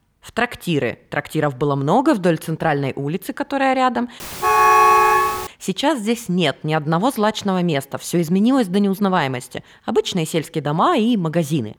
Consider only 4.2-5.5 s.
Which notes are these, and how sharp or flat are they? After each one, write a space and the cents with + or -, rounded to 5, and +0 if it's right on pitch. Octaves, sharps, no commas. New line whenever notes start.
F#4 +0 A4 -40 G#5 +0